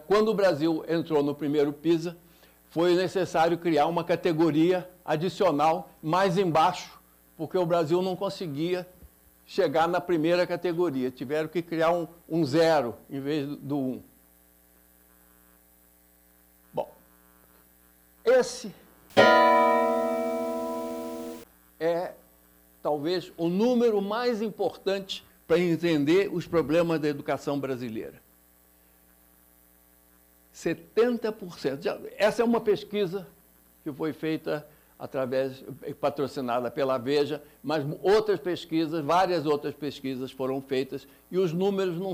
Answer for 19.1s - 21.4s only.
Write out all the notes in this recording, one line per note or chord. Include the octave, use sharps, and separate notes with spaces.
A#3 B3 E4 A#4 D5 D#5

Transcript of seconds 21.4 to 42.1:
é talvez o número mais importante para entender os problemas da educação brasileira. 70%. Essa é uma pesquisa que foi feita através, patrocinada pela Veja, mas outras pesquisas, várias outras pesquisas foram feitas e os números não